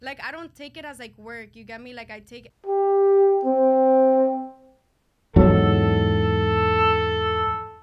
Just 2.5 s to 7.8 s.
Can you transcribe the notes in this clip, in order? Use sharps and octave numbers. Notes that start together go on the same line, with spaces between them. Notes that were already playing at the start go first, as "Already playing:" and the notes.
G4
C4
E2 G#2 F#3 A4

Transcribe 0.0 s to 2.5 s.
Like I don't take it as like work. You get me? Like I take.